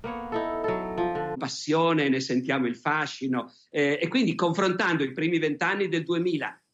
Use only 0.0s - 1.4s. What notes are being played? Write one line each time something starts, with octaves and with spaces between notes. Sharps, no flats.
A#3 B3 C#5
D#4 E4 A4
F#3 A4
F3
D3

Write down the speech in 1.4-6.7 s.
passione, ne sentiamo il fascino eh, e quindi confrontando i primi vent'anni del 2000